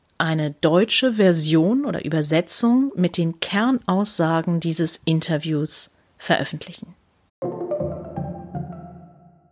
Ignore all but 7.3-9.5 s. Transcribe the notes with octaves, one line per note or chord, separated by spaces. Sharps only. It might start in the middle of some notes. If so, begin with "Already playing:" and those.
C3 E3 A#3 F4 C5
A4
F4
D5
E2 D3 F3 C5
E5
E5
E2 D3 F3 G5
E2 D3 F3 F5
E5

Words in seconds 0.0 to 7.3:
eine deutsche Version oder Übersetzung mit den Kernaussagen dieses Interviews veröffentlichen.